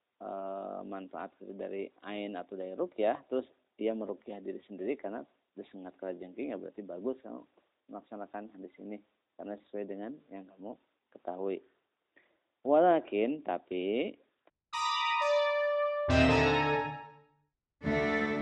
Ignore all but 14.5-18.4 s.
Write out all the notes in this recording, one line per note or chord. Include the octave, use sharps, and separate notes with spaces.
A#5 B5 D6 D#6
D5
D#2 A#2 C4 D#5 E5 E7
D3 A4 G#5 A#5
D2 A3 D4 A4